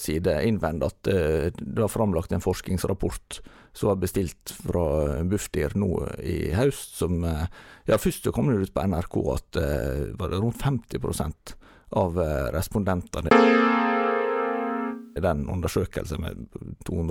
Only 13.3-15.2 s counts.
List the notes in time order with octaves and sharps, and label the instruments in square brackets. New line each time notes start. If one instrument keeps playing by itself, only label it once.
[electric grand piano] A#3 C4 G#4 A4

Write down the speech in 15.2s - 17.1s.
i den undersøkelsen med